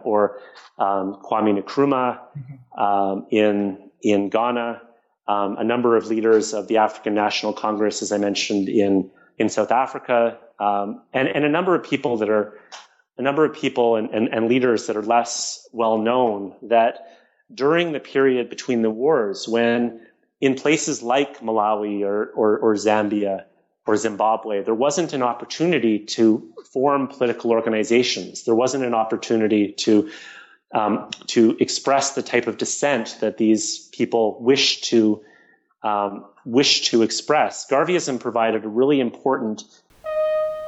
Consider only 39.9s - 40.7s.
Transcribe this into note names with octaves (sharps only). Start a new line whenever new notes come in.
D#5